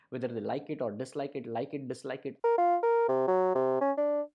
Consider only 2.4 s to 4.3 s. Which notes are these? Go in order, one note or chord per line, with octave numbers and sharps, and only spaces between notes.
A#4
F4
A#4
C3
F#3
C3
C#4
D4